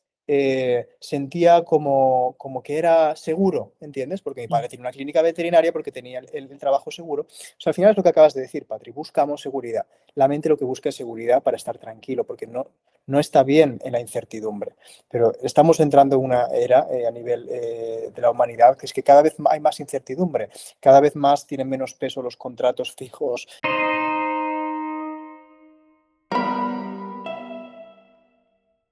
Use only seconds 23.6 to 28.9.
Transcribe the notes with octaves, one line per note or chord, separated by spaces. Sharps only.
D#4 C5 D#5
G3 B3 A#4 B5
E5